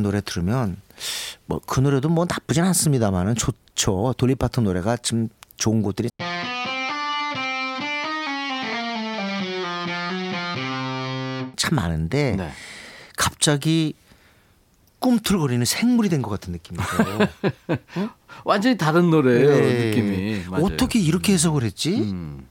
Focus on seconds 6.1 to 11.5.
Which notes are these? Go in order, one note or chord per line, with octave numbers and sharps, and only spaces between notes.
F3
B3
C4
D4
C4
D4
D#4
C#4
C4
A3
A#3
A3
G3
F#3
F3
F3
F#3
F3
C3